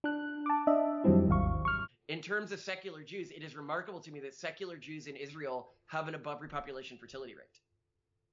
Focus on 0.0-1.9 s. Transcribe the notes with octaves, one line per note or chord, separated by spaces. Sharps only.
D4 F#6
A5 D6
D4 D#5 E5
F2 D#3 F#3 G3 C4 E4
G#1 D#2 F5 C#6
C#6 F6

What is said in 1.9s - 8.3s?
in terms of secular Jews, it is remarkable to me that secular Jews in Israel have an above repopulation fertility rate.